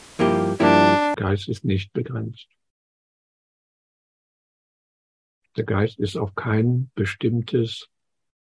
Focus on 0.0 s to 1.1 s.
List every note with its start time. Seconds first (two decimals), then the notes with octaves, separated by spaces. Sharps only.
0.19 G2 F3 A#3 E4 G4
0.60 G2 F3 A#3 D4 E4 G4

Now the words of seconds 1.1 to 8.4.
Geist ist nicht begrenzt. Der Geist ist auf kein bestimmtes